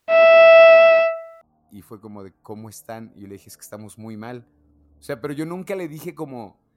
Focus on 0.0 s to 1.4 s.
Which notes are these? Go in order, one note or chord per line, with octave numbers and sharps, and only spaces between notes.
E5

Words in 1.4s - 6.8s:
y fue como de, ¿cómo están? Y yo le dije, es que estamos muy mal. O sea, pero yo nunca le dije como,